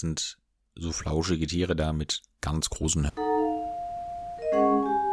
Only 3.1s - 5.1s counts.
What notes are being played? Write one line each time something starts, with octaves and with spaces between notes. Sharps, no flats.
D#4 A4 F#5 A#5
F5
A#4 D#5
G#3 C#4 G#4 F#5 C#6
G4 G#5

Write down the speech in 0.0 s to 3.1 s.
sind so flauschige Tiere da mit ganz großen